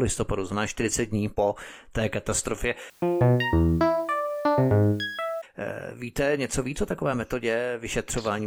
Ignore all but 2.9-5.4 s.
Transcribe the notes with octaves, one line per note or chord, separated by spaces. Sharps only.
F3
B2
A#5
E2
E4
D5
D4
C3
G#2
G#6
E5